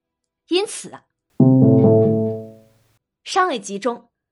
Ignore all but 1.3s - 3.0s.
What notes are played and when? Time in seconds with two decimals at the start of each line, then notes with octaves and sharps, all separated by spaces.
1.40 C3
1.62 A2
1.84 A2
2.05 A2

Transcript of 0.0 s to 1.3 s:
因此